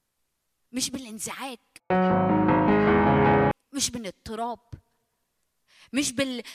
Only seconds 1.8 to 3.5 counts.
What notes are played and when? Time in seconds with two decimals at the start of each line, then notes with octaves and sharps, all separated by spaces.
1.90 F#3
2.10 G#1
2.29 G#2
2.48 G#1
2.68 G#3
2.87 E2
3.06 C#3
3.25 E2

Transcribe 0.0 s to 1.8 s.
مش بالانزعاج